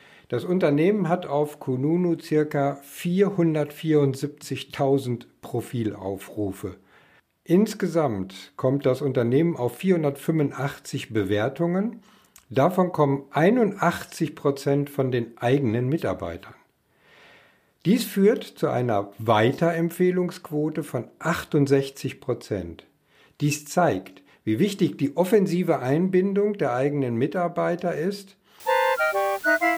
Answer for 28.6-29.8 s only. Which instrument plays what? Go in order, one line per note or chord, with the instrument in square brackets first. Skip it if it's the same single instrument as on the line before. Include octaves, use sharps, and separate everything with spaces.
[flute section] B4 C5 A5 A#5
D#5 G5 F6
G4 D5 C#6
D#4 E5 F#6
E4 F5 C6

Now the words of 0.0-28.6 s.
Das Unternehmen hat auf Kununu circa 474.000 Profilaufrufe. Insgesamt kommt das Unternehmen auf 485 Bewertungen. Davon kommen 81 Prozent von den eigenen Mitarbeitern. Dies führt zu einer Weiterempfehlungsquote von 68 Prozent. Dies zeigt, wie wichtig die offensive Einbindung der eigenen Mitarbeiter ist